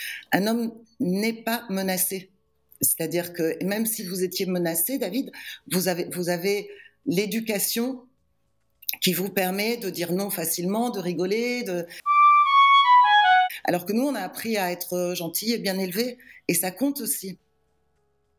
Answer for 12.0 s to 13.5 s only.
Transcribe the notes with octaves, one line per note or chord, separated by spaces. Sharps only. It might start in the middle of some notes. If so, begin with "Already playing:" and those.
D6
C#6
B5
G#5
F#5